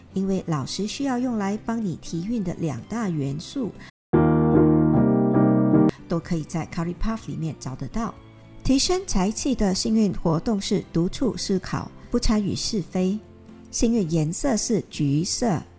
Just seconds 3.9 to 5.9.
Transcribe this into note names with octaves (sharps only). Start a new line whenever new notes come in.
D#2 D#3 A#3 F4
D#2 D#3 A#3 F4
C3 G3 A#3 D#4
C3 G3 A#3 D#4
D#3 G3 A#3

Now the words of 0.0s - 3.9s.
因为老师需要用来帮你提运的两大元素，